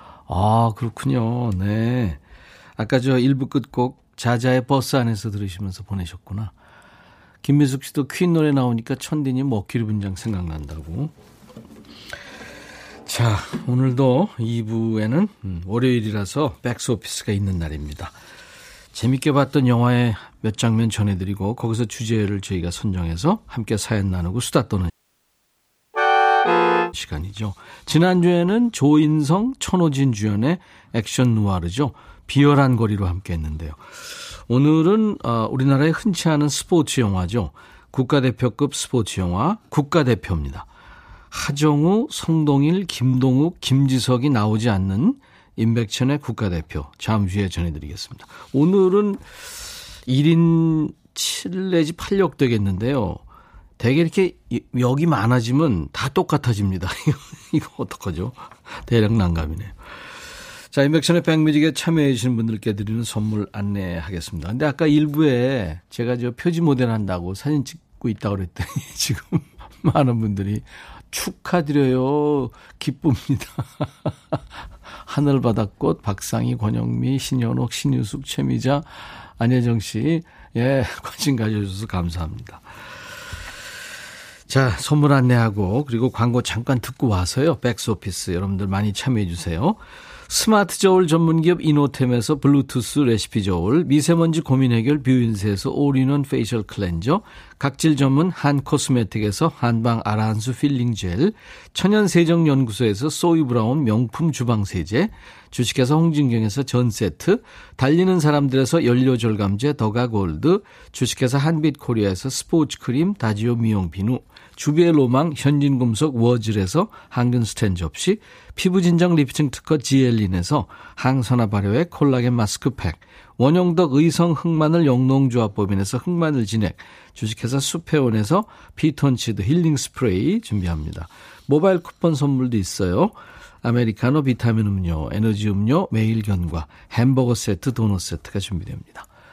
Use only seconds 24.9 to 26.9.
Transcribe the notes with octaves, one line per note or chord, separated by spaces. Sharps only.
F#4 A4 D5 F#5 G5
F3 A#3 F#4 G#4 A4 B4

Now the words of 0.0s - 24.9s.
아 그렇군요. 네. 아까 저 1부 끝곡 자자의 버스 안에서 들으시면서 보내셨구나. 김미숙 씨도 퀸 노래 나오니까 천디님 먹기리 분장 생각난다고. 자, 오늘도 2부에는 음, 월요일이라서 백스 오피스가 있는 날입니다. 재밌게 봤던 영화의 몇 장면 전해드리고 거기서 주제를 저희가 선정해서 함께 사연 나누고 수다 떠는